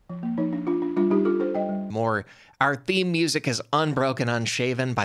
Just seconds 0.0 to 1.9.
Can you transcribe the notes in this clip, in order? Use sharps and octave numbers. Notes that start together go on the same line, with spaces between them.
F3
A#3
F3 D#4
D4
D4 F4
D4
G3 D4 F4
G3 D#4 G4
D4 F4 A4
D4 A4 C5
G3 D#5 G5
G3